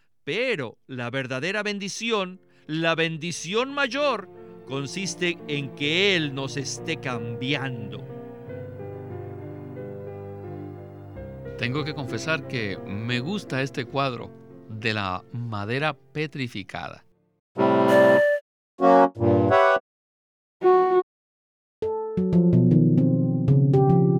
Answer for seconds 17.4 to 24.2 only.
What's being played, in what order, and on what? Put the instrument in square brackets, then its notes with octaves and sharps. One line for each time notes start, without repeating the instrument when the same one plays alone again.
[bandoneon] A2 C3 G3
[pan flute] D5
[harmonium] F#3 A#3 C#4 F#4
G2 A#2
G4 B4 C#5 E5 F#5
[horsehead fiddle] F#4
[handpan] A4
F#3
F3
B2
D#3
C4
C#3
G4
F3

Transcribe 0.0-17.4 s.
pero la verdadera bendición, la bendición mayor, consiste en que Él nos esté cambiando. Tengo que confesar que me gusta este cuadro de la madera petrificada